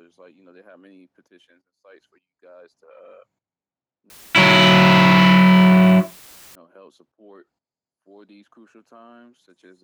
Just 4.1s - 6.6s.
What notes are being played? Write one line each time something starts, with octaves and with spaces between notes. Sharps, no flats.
F#3 E4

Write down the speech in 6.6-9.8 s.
know help support for these crucial times, such as